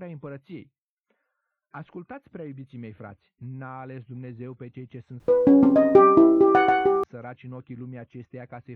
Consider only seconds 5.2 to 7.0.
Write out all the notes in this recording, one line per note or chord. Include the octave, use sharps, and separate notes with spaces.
B4
C#4
C4
D#5
G4
E4
G4
F#5
F#5
G4